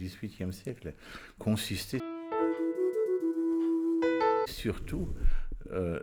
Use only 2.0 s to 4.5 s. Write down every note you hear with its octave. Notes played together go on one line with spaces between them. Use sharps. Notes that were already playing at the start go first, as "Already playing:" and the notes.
Already playing: E4
A4
E4 B4
E4
F#4
A4
F#4
E4
E4
B4
A4